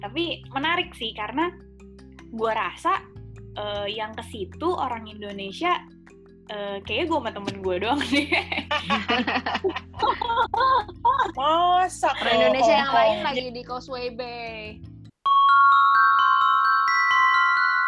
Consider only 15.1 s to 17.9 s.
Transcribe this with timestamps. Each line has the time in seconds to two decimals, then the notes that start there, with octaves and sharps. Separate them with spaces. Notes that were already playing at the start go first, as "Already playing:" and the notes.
15.26 C#6
15.49 F6
15.72 E6
15.95 G6
16.19 C6
16.41 E6
16.65 G6
16.88 B6
17.11 C6
17.34 F6
17.57 F#6